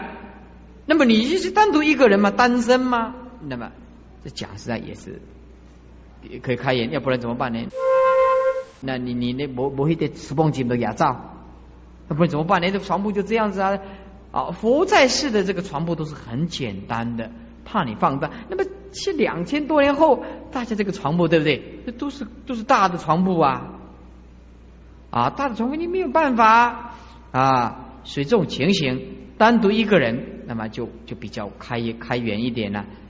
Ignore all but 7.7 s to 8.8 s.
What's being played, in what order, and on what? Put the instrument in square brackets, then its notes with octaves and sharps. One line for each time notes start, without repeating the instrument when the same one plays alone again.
[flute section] A#4 C5